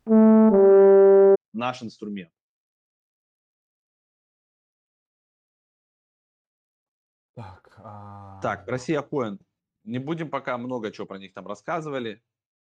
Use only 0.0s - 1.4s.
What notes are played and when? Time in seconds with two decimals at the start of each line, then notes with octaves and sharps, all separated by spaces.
0.09 A3
0.51 G3